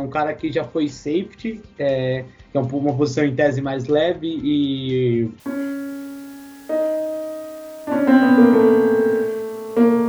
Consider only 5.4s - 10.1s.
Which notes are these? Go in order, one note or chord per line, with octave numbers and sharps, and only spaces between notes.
C#4
D#4
D4
C#4
C4
B3
A#3
A3
A#3